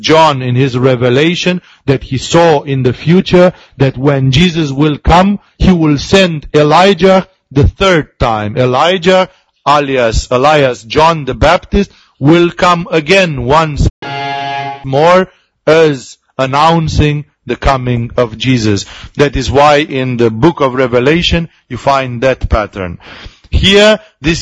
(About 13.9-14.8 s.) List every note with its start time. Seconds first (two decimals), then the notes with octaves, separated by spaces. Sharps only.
14.03 G#4 F5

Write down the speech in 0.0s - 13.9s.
John in his revelation that he saw in the future that when Jesus will come, he will send Elijah the third time. Elijah alias Elias John the Baptist will come again once